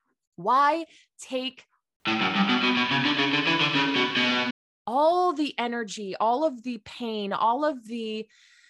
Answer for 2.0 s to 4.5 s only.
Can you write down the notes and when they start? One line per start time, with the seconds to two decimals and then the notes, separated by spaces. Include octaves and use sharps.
2.07 A2
2.21 F#2
2.36 G2
2.49 B2
2.63 B2
2.77 B2
2.91 C#3
3.05 D3
3.18 C#3
3.33 D3
3.47 E3
3.60 D3
3.75 C#3
3.96 B2
4.16 B2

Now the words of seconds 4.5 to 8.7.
all the energy, all of the pain, all of the